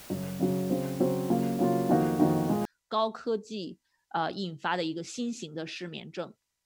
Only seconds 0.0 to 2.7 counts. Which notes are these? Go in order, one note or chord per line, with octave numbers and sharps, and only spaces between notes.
F#2 C#3 F#3
F#2 C#3 F#3
C#3 F#3 C4
C#3 F#3 C4
C#3 F#3 A#3 F4
C#3 F#3 A#3 F4
F2 D#3 A#3 D#4 F#4
F2 D#3 A#3 D#4 F#4
A#2 G#3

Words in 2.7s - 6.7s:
高科技呃引发的一个新型的失眠症。